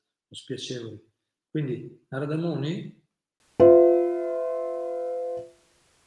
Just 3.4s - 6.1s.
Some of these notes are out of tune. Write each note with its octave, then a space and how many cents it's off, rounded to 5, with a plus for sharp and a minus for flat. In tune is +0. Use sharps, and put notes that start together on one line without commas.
F4 +0 B4 +45 E5 -10